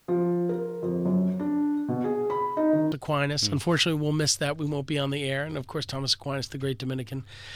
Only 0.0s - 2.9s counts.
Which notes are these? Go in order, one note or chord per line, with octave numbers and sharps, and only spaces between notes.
F3
A#4
F2
F#2
D4
B2
G#4
B5
D#4
D#3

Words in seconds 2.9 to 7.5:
Aquinas. Mm. Unfortunately, we'll miss that. We won't be on the air. And of course, Thomas Aquinas, the great Dominican.